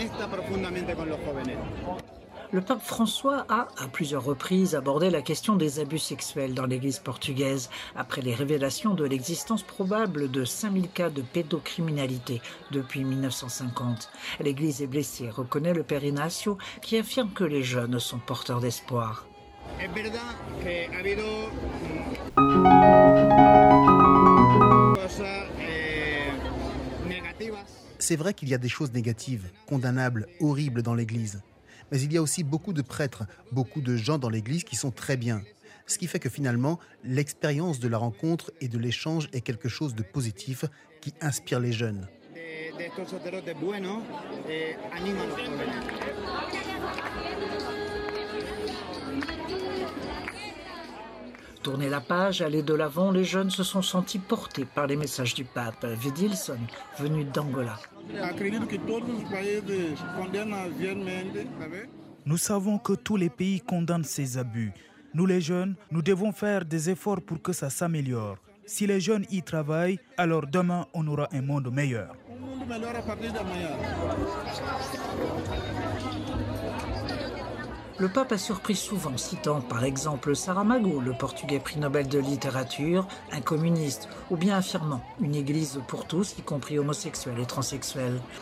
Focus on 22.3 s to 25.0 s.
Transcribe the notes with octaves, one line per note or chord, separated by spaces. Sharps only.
C#3 D#6
F#3
F#5
C#3 G#5
D#5
F#3
D#5
C#3
G#3
G#5
C#3 F#5
D#5
G#3 F#5
G#5
C#3 B5
F#3 D#6
D#6
C#3 C#6
B5
F#3 C#6
B2 B5
G#3
D#6
B2 C#6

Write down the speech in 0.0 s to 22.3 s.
Le pape François a, à plusieurs reprises, abordé la question des abus sexuels dans l'Église portugaise, après les révélations de l'existence probable de 5000 cas de pédocriminalité depuis 1950. L'Église est blessée, reconnaît le Père Ignacio, qui affirme que les jeunes sont porteurs d'espoir.